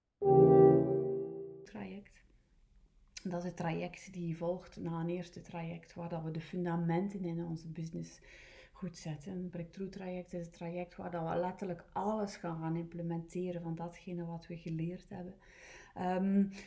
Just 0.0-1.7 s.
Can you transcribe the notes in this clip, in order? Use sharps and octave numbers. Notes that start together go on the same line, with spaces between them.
D#2 C#3 E3 G4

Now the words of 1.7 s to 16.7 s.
traject. Dat is het traject die volgt na een eerste traject, waar dat we de fundamenten in onze business goed zetten. Een breakthrough traject is een traject waar dat we letterlijk alles gaan gaan implementeren van datgene wat we geleerd hebben. Um,